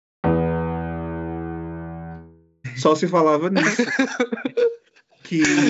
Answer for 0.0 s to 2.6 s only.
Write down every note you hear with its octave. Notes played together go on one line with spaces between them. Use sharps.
E2 B3